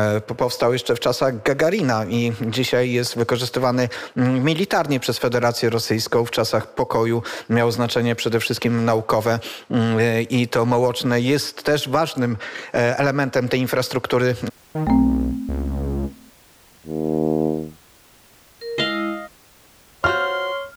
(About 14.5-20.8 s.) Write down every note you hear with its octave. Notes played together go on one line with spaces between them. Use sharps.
D#3
B1 A3 C4
C#2
D#2
A#4
G#3 E4 D#5 F5 E6
F4 F#4 C5 C#5 C6 F6